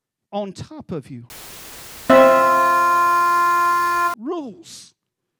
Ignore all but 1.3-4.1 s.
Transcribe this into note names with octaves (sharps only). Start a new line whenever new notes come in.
C4 F4 E5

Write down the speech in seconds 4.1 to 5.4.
Rules